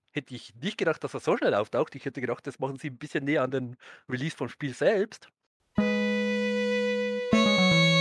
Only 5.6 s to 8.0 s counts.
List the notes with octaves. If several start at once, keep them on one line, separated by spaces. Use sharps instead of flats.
G#3 B4
A3 C#5
G#3
F#3
E3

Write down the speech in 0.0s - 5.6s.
Hätte ich nicht gedacht, dass er so schnell auftaucht. Ich hätte gedacht, das machen sie ein bisschen näher an den Release vom Spiel selbst.